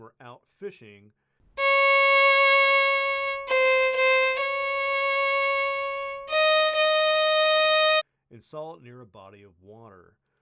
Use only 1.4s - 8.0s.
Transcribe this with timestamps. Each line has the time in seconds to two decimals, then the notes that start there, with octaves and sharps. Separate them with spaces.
1.60 C#5
3.48 C5
3.96 C5
4.42 C#5
6.30 D#5
6.77 D#5